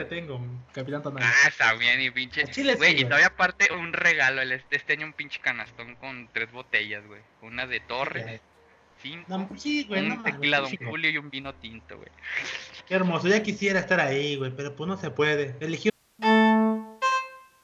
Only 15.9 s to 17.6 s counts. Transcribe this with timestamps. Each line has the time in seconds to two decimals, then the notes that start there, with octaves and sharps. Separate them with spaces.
16.22 A3 A4
17.02 C5